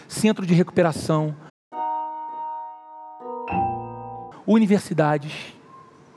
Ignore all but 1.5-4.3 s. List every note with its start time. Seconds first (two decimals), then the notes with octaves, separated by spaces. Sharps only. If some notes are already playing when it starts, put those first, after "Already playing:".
1.72 D#4 F#5 A#5
2.29 D#5 A#5
3.20 B3 A#4
3.48 A#1 G5 E7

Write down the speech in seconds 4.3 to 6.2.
universidades